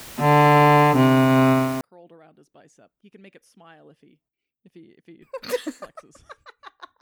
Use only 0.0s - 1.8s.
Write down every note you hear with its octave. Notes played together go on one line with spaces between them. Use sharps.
D3
C3